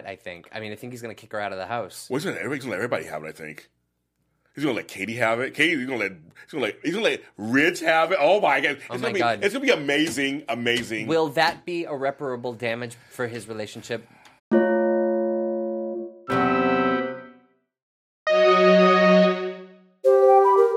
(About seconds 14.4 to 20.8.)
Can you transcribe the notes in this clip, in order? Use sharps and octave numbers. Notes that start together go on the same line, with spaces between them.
A3 F4 C#5
E2 C3 F#3 B3 C#4 G4 E6
F#3 F#4 C#5 D#5
G4 C5
G5
B5
A#4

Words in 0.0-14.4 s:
I think. I mean, I think he's to kick her out of the house. Well, he's gonna, he's gonna let everybody have it. I think. He's gonna let Katie have it. Katie, he's gonna let he's gonna let he's gonna let Ridge have it. Oh my god! It's my gonna be, God. It's gonna be amazing, amazing. Will that be irreparable damage for his relationship